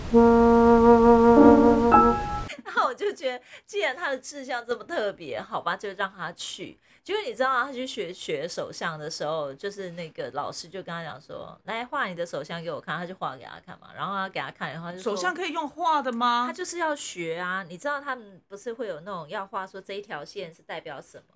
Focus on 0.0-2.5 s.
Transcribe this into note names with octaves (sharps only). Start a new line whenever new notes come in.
A#3
C#4 D4
G#5 E6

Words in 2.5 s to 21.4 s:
然后我就觉得，既然他的志向这么特别，好吧，就让他去。就是你知道，他去学学手相的时候，就是那个老师就跟他讲说：“来画你的手相给我看。”他就画给他看嘛，然后他给他看，然后就手相可以用画的吗？他就是要学啊！你知道他们不是会有那种要画说这一条线是代表什么？